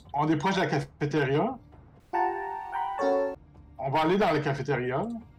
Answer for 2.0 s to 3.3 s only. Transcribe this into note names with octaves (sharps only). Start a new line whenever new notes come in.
F4 G4 F#5 G5 A5 A#5
F#5 G5 A#5 B5
C#4 F#4 A4 A#4 C#5 A5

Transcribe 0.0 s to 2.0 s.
On est proche de la cafétéria.